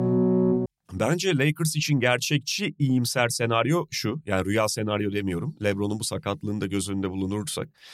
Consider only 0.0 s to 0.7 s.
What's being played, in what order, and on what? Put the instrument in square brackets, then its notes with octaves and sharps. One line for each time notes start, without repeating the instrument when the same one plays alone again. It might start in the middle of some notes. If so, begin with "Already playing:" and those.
Already playing: [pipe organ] B2 F#3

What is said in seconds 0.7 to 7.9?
Bence Lakers için gerçekçi iyimser senaryo şu. Yani rüya senaryo demiyorum. LeBron'un bu sakatlığını da göz önünde bulunursak.